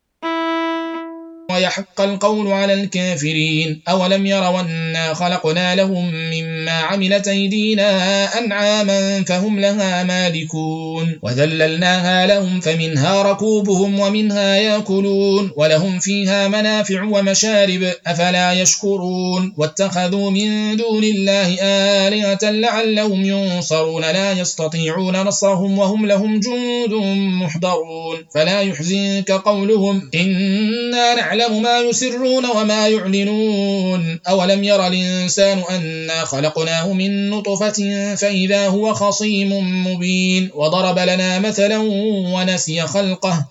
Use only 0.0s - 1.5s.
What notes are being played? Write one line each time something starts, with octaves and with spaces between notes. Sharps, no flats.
E4